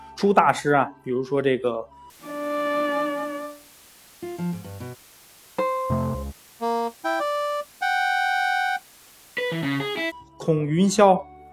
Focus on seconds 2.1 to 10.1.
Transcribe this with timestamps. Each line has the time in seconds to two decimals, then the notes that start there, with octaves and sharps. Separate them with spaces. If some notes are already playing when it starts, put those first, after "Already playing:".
2.24 D4 D5
4.22 F4
4.38 F3
4.52 G#2
4.64 G2
4.80 B2
5.58 C5
5.90 F2 C3 A3
6.14 C#2
6.61 A#3
7.05 E4 G5
7.20 D5
7.82 F#5 G5
9.38 B4
9.52 E3
9.63 C#3
9.80 G#4
9.97 E4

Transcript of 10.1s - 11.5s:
孔云霄、